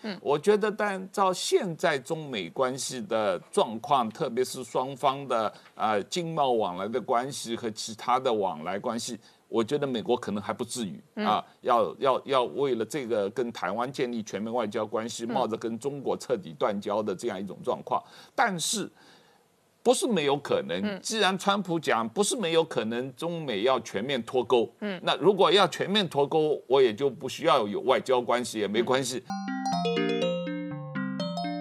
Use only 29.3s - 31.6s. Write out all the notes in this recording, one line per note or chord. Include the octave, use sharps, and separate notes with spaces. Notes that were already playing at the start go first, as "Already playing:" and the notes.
Already playing: G3 G5
C4
G5
F3 F5
A#4
A#3 D4 G4
A#4
F3 C5
D4
D3
G3 C4
F3 D5
F5
D4